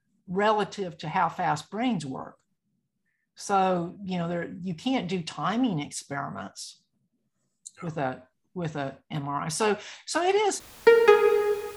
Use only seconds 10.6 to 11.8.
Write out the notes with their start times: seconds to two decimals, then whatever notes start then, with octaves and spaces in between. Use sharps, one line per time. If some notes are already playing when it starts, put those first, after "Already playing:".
10.87 A#4
11.08 G#4